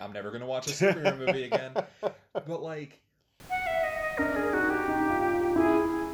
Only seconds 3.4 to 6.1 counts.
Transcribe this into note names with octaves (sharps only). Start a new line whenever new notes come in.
F#5
E5
D#5
D#5
D4 A#4
G#4
D#4 F#4
G4
D#4
F4
F4
E4 G#4